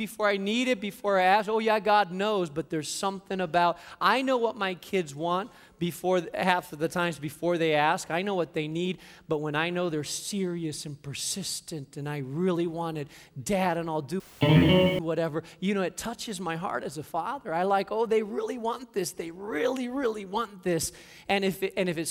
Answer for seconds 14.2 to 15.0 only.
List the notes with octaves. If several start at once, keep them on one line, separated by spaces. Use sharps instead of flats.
D3
D#3
F2
E3
F#3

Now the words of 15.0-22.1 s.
whatever, you know, it touches my heart as a father. I like, oh, they really want this. They really, really want this. And if it, and if it's